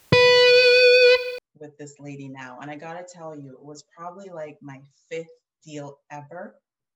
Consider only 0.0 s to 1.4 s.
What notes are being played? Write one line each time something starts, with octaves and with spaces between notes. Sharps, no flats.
B4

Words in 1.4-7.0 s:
with this lady now. And I got to tell you, it was probably like my fifth deal ever.